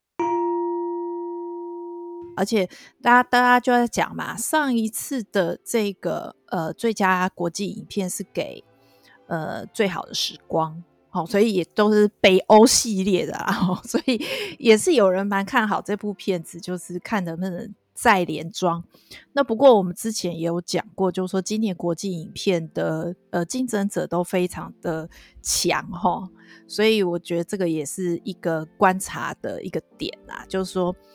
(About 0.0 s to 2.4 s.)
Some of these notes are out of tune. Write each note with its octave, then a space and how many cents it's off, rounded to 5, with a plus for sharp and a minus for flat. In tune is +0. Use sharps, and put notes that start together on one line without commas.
F4 -15 A#5 +20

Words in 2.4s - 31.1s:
而且大家大家就在讲嘛，上一次的这个呃最佳国际影片是给呃最好的时光。好，所以也都是北欧系列的啊，所以也是有人蛮看好这部片子，就是看能不能再连庄。那不过我们之前也有讲过，就是说今年国际影片的呃竞争者都非常的强哈，所以我觉得这个也是一个观察的一个点啊，就是说